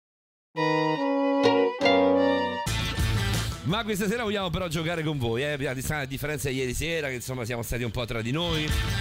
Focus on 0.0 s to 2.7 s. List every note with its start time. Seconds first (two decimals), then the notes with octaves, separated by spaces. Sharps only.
0.57 D#3 B4 A#5
0.98 C#4 B4
1.43 F#4 A#4
1.81 F#2 B3 C#4 G4 A#4 F5
2.16 D5 A#5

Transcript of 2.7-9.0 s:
Ma questa sera vogliamo però giocare con voi, eh? a differenza di ieri sera, che insomma siamo stati un po' tra di noi.